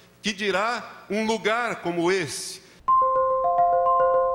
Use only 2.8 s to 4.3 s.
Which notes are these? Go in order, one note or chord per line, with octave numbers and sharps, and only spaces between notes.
C6
C5
C5
C5
F5
F5
C5
C6
C5
C5